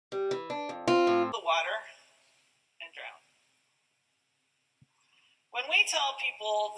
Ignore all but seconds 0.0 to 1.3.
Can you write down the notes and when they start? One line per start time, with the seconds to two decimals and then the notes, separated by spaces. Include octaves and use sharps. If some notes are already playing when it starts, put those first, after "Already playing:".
0.12 G3
0.31 E3
0.50 D4
0.69 F2
0.88 C4 F4
1.07 A2